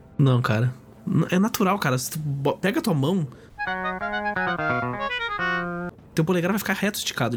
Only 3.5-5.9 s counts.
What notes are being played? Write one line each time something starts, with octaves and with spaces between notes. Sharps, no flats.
G#5
F#3 F#5
D#5
G#3 F5
F#5
G#5
F#3 G#5
F3 F#5
D#3 F5
B2
B2
G#3
C#5
B4
A#4
G#4
F3 F#4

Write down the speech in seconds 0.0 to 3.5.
Não, cara. É natural, cara. Se tu pega a tua mão,